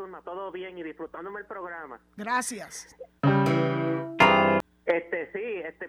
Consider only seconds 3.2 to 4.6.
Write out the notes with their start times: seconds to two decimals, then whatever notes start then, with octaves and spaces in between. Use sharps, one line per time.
3.23 C#3 G3
3.46 E3
4.20 G2 E3 C4 F4 G#4 A#5